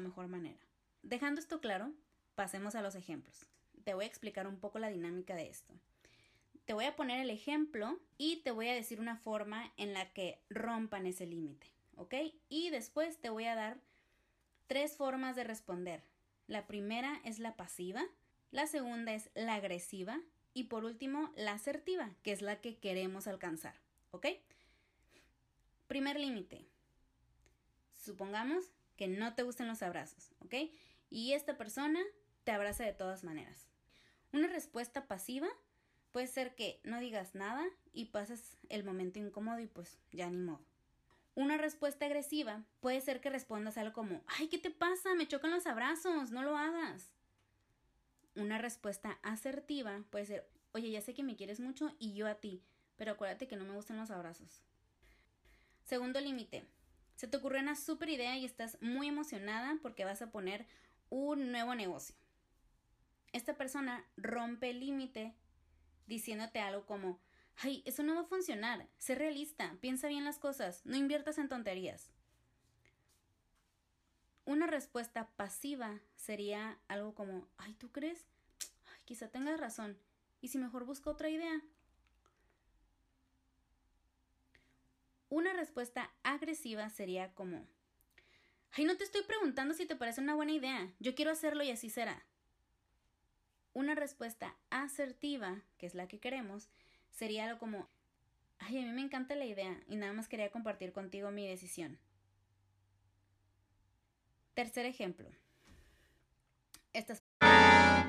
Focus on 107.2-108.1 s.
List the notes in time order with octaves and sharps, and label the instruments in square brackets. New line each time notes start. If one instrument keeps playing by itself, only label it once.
[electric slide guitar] F2 G#3 B3 [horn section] C#4 D4 [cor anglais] A4 [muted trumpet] A#5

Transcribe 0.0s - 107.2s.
mejor manera. Dejando esto claro, pasemos a los ejemplos. Te voy a explicar un poco la dinámica de esto. Te voy a poner el ejemplo y te voy a decir una forma en la que rompan ese límite, ¿ok? Y después te voy a dar tres formas de responder. La primera es la pasiva, la segunda es la agresiva y por último, la asertiva, que es la que queremos alcanzar. ¿Ok? Primer límite. Supongamos que no te gustan los abrazos, ¿ok? Y esta persona te abraza de todas maneras. Una respuesta pasiva puede ser que no digas nada y pases el momento incómodo y pues ya ni modo. Una respuesta agresiva puede ser que respondas algo como, ay, ¿qué te pasa? Me chocan los abrazos, no lo hagas una respuesta asertiva puede ser, oye, ya sé que me quieres mucho y yo a ti, pero acuérdate que no me gustan los abrazos. Segundo límite. Se te ocurrió una super idea y estás muy emocionada porque vas a poner un nuevo negocio. Esta persona rompe el límite diciéndote algo como, ay, eso no va a funcionar, sé realista, piensa bien las cosas, no inviertas en tonterías. Una respuesta pasiva sería algo como, ay, ¿tú crees? Ay, quizá tengas razón. ¿Y si mejor busco otra idea? Una respuesta agresiva sería como, ay, no te estoy preguntando si te parece una buena idea, yo quiero hacerlo y así será. Una respuesta asertiva, que es la que queremos, sería algo como, ay, a mí me encanta la idea y nada más quería compartir contigo mi decisión. Tercer ejemplo. Estás